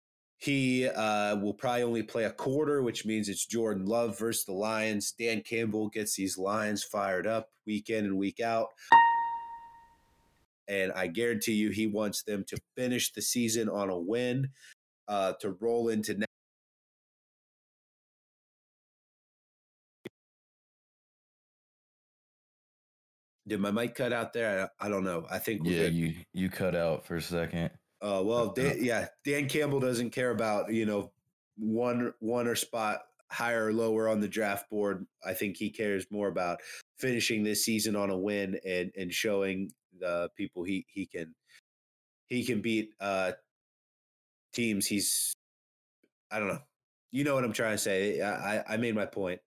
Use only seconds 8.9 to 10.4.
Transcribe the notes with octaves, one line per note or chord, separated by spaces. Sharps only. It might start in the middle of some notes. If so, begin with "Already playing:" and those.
A#5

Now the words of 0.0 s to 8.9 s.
He uh, will probably only play a quarter, which means it's Jordan Love versus the Lions. Dan Campbell gets these Lions fired up week in and week out.